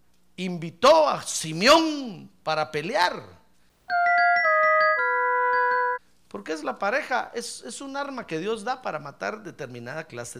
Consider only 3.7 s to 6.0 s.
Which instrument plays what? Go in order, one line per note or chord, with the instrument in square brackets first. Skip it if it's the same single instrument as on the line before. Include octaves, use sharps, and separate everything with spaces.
[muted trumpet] F5 [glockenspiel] G6
[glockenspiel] B6
G#6
B6
[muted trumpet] D#5 [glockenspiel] G#6
[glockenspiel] B6
G#6
[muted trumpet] B4 [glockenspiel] F6
[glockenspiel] G#6
G6